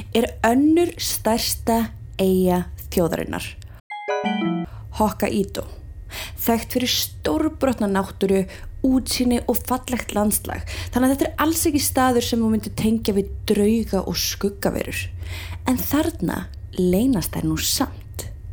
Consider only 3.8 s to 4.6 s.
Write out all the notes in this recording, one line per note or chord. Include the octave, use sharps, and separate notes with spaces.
G#5 C7
G#4 D5 D#5 F#5 B5 F#6
G3 A3 F#5 B6 D7 G7
F3 E4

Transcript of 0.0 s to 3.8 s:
er önnur stærsta eiga þjóðarinnar,